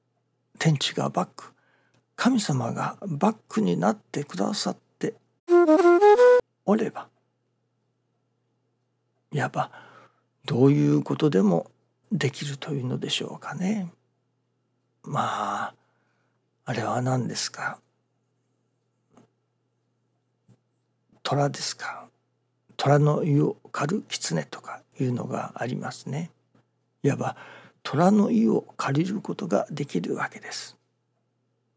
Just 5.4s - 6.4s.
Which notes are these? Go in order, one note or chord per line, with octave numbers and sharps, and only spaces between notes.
F4
D#4
G4
F4
G#4
B4